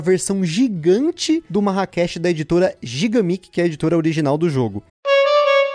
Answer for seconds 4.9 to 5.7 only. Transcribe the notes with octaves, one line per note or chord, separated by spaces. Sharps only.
C#5
D5
C#5